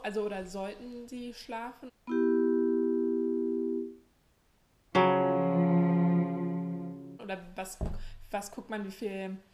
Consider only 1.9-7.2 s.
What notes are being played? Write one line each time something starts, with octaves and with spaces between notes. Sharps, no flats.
B3 E4 G4
C#3 F3 F#3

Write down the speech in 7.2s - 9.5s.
Oder was, was guckt man, wie viel,